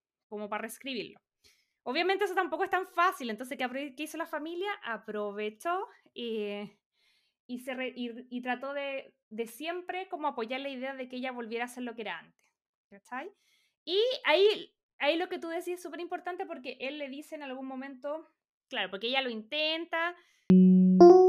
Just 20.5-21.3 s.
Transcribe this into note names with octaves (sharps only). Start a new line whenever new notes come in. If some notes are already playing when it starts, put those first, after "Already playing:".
Already playing: F#3
F4
F#4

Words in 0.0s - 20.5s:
como para reescribirlo. Obviamente eso tampoco es tan fácil, entonces, ¿qué, hizo la familia? Aprovechó y, y, trató de, de, siempre como apoyar la idea de que ella volviera a ser lo que era antes. ¿Cachai? Y ahí, ahí lo que tú decís es súper importante porque él le dice en algún momento, claro, porque ella lo intenta,